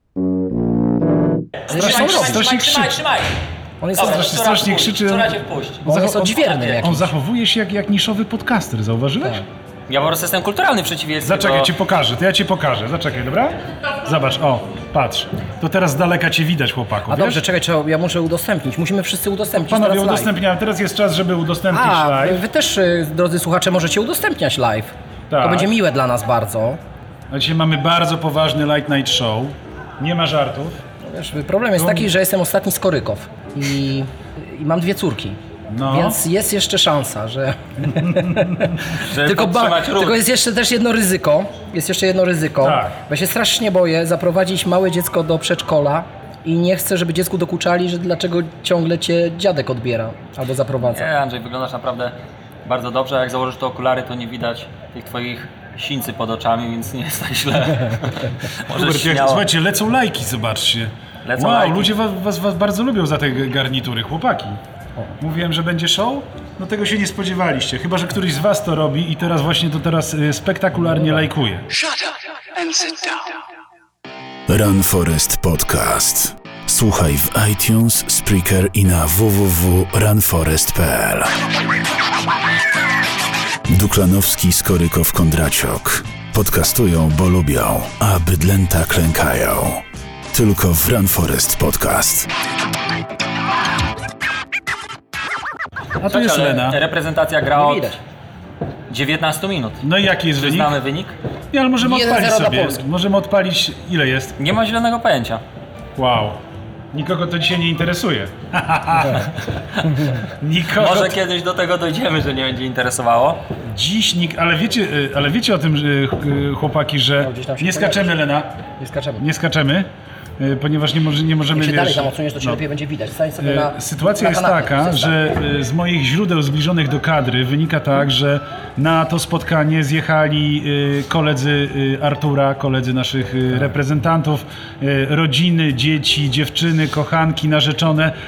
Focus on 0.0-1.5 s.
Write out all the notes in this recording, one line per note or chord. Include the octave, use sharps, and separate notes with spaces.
F#2
A#1
E2 A#2 D3 E3 F#3 D4